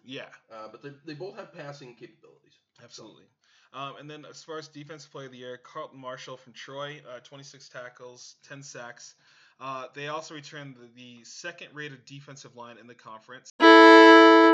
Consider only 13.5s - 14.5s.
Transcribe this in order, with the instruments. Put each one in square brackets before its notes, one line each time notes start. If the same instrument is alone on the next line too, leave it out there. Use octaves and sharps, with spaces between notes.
[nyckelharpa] E4 A4